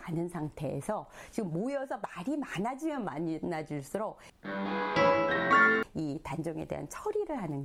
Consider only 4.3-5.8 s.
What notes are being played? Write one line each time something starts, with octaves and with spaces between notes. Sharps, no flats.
G2
G#4 B4
E4 C#5
F2 C3 G6 A#6
A3 C4 C#6 F6 A6 B6